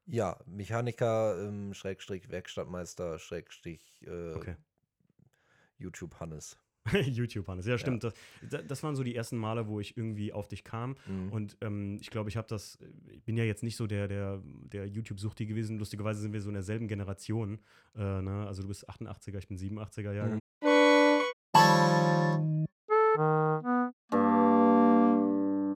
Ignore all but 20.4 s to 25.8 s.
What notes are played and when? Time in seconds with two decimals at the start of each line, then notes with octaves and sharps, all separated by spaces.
20.64 D4 B4 C#6
21.55 D#3 F3 G3 A4 C#5 A5 B5
22.91 A4
23.17 D#3
23.63 B3
24.12 G2 A#3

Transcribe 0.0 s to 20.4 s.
Ja, Mechaniker, ähm, Schrägstrich Werkstattmeister, Schrägstrich äh, okay. YouTube Hannes. YouTube, Hannes. Ja, stimmt. Das, das waren so die ersten Male, wo ich irgendwie auf dich kam. Mhm. Und ähm, ich glaube, ich habe das, ich bin ja jetzt nicht so der, der, der YouTube-Suchti gewesen. Lustigerweise sind wir so in derselben Generation. Äh, ne? Also du bist 88er, ich bin 87er Jahrgang.